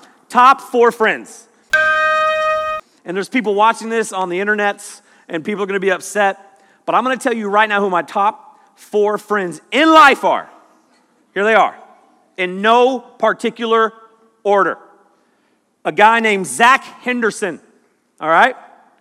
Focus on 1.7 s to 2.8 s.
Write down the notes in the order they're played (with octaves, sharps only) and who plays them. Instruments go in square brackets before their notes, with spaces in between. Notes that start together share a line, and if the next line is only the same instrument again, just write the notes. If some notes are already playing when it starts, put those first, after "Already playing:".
[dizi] D#5 [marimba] G6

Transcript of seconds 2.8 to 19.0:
And there's people watching this on the internets, and people are gonna be upset. But I'm gonna tell you right now who my top four friends in life are. Here they are, in no particular order. A guy named Zach Henderson all right?